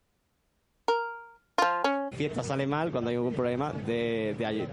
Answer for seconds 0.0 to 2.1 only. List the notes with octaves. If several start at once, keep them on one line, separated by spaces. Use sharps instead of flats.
A#4
F3 F4
C#4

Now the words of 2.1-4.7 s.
fiesta sale mal, cuando hay algún problema, de, de,